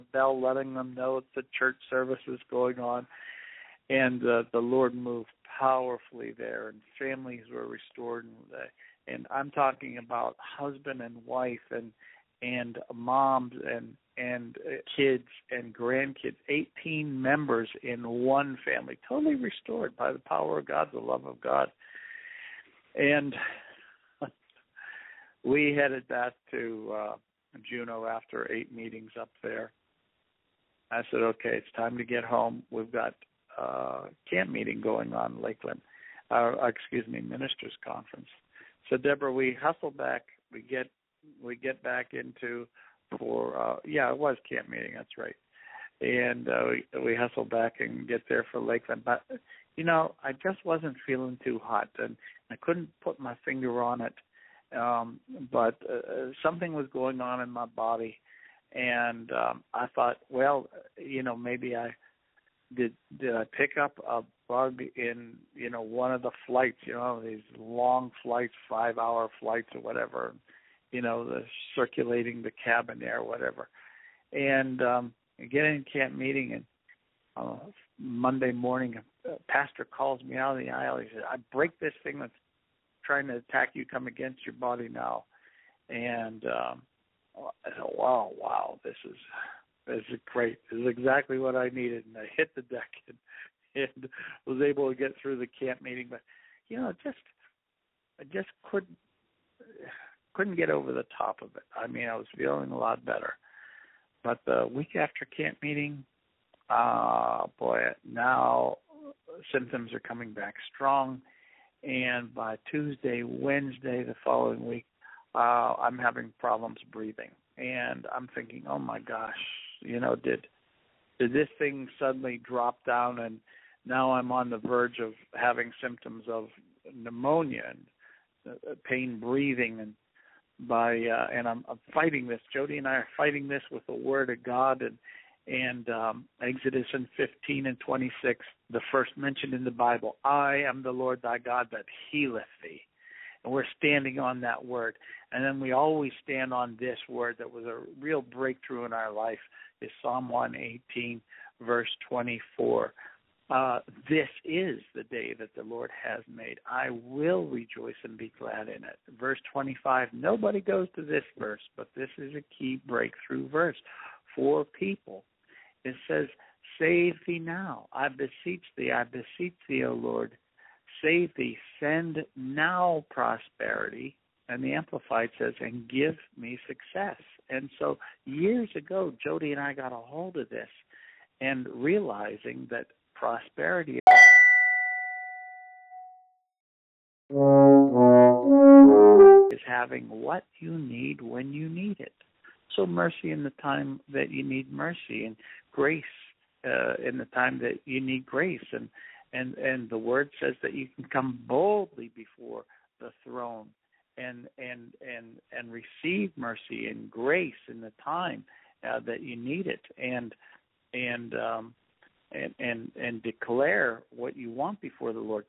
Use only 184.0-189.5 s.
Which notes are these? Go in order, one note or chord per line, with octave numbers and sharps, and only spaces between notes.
F#5 B6
C#3
B2
C#4
G#2
G4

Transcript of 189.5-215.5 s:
is having what you need when you need it. So mercy in the time that you need mercy, and grace uh, in the time that you need grace, and and and the word says that you can come boldly before the throne and and and and receive mercy and grace in the time uh, that you need it, and and um, and and and declare what you want before the Lord.